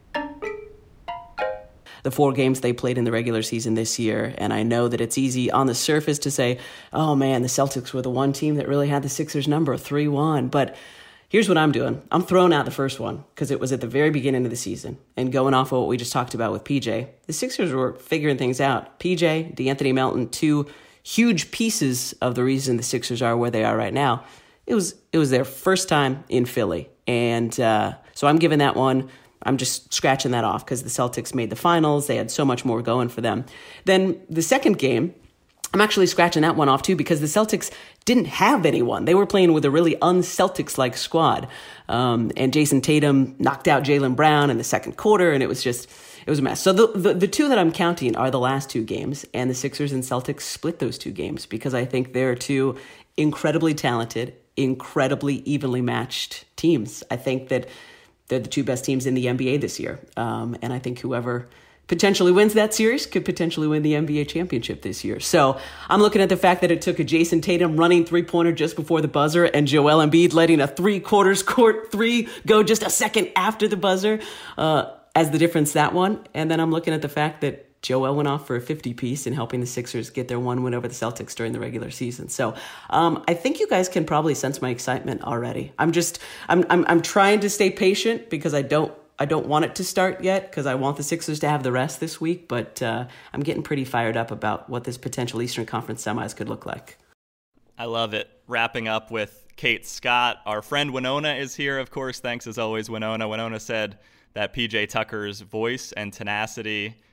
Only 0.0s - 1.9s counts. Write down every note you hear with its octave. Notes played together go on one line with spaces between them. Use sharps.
C#4 D4 D5 A#5 A6
G#4 A4 B6 D7
F5 A#5 B5
C5 D#5 F#5 G#5 F6